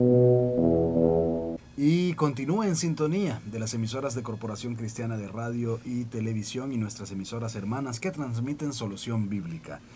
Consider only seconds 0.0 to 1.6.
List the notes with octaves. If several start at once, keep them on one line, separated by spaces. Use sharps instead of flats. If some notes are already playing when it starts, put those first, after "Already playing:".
Already playing: B2
E2
E2